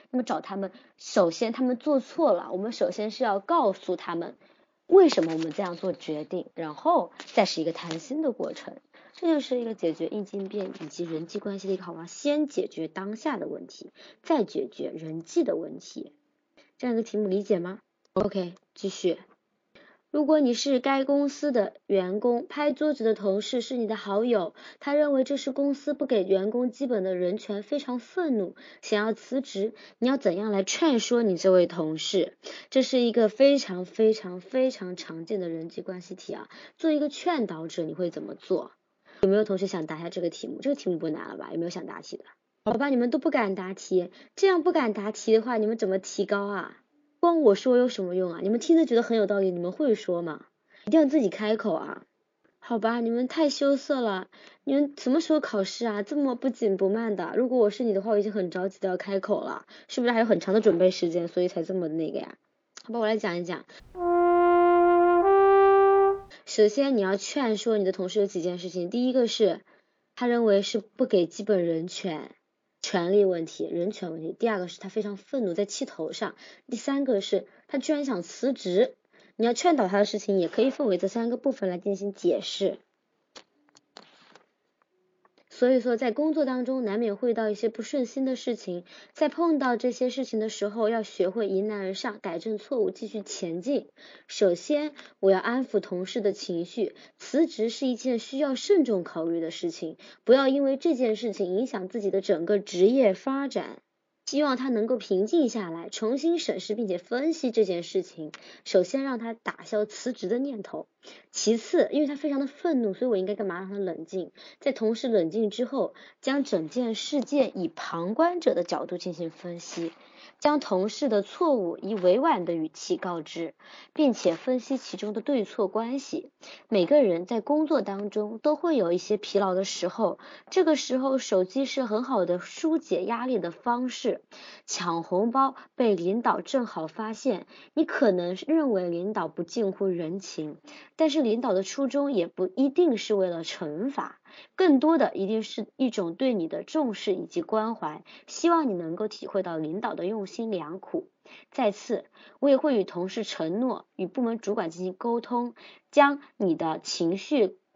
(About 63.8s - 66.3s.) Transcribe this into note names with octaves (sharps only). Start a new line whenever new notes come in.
F4
G4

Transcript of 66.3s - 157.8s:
首先你要劝说你的同事有几件事情，第一个是。他认为是不给基本人权、权利问题、人权问题。第二个是他非常愤怒，在气头上。第三个是他居然想辞职。你要劝导他的事情，也可以分为这三个部分来进行解释。所以说，在工作当中难免会遇到一些不顺心的事情，在碰到这些事情的时候，要学会迎难而上，改正错误，继续前进。首先，我要安抚同事的情绪，辞职是一件需要慎重考虑的事情，不要因为这件事情影响自己的整个职业发展。希望他能够平静下来，重新审视并且分析这件事情。首先让他打消辞职的念头。其次，因为他非常的愤怒，所以我应该干嘛？让他冷静。在同事冷静之后，将整件事件以旁观者的角度进行分析。将同事的错误以委婉的语气告知，并且分析其中的对错关系。每个人在工作当中都会有一些疲劳的时候，这个时候手机是很好的疏解压力的方式。抢红包被领导正好发现，你可能认为领导不近乎人情，但是领导的初衷也不一定是为了惩罚，更多的一定是一种对你的重视以及关怀，希望你能够体会到领导的用心良苦。再次，我也会与同事承诺，与部门主管进行沟通，将你的情绪、